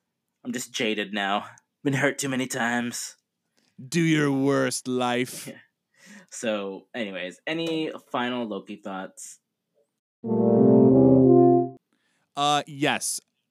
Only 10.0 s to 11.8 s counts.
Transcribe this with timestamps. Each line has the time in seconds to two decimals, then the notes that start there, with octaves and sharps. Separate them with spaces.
10.25 A#2 G3 A3
10.57 C3
10.90 E2 G3 C#4
11.25 F4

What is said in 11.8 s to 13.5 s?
Uh, yes.